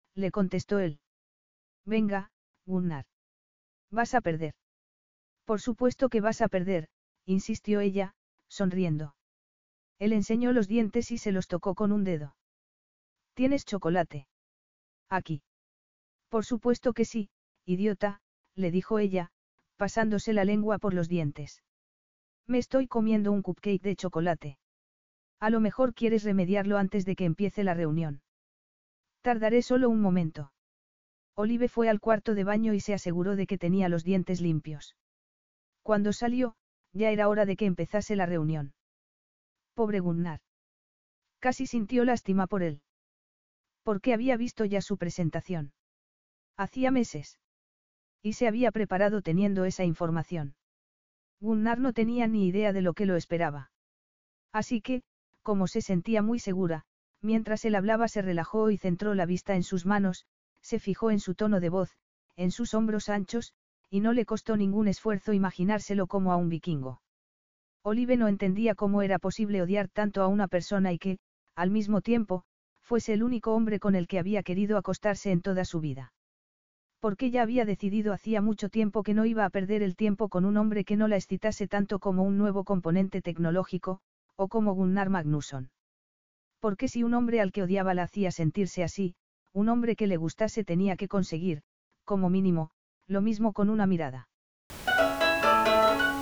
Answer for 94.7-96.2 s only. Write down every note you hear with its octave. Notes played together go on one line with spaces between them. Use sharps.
F#5
C#4 E5
E4 E5
A3 D5
A3 E5
E5
C#4
F#5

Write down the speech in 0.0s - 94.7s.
le contestó él. Venga, Gunnar. Vas a perder. Por supuesto que vas a perder, insistió ella, sonriendo. Él enseñó los dientes y se los tocó con un dedo. ¿Tienes chocolate? Aquí. Por supuesto que sí, idiota, le dijo ella, pasándose la lengua por los dientes. Me estoy comiendo un cupcake de chocolate. A lo mejor quieres remediarlo antes de que empiece la reunión. Tardaré solo un momento. Olive fue al cuarto de baño y se aseguró de que tenía los dientes limpios. Cuando salió, ya era hora de que empezase la reunión. Pobre Gunnar. Casi sintió lástima por él. Porque había visto ya su presentación. Hacía meses. Y se había preparado teniendo esa información. Gunnar no tenía ni idea de lo que lo esperaba. Así que, como se sentía muy segura, mientras él hablaba se relajó y centró la vista en sus manos, se fijó en su tono de voz, en sus hombros anchos, y no le costó ningún esfuerzo imaginárselo como a un vikingo. Olive no entendía cómo era posible odiar tanto a una persona y que, al mismo tiempo, fuese el único hombre con el que había querido acostarse en toda su vida. Porque ya había decidido hacía mucho tiempo que no iba a perder el tiempo con un hombre que no la excitase tanto como un nuevo componente tecnológico, o como Gunnar Magnusson. Porque si un hombre al que odiaba la hacía sentirse así, un hombre que le gustase tenía que conseguir, como mínimo, lo mismo con una mirada.